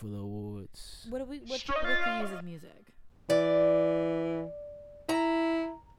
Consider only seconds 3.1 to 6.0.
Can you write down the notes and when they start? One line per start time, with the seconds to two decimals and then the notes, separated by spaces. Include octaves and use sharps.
3.30 E3 D5
5.09 E4 A#5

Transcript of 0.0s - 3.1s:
for the awards. what do we what, what can use as music?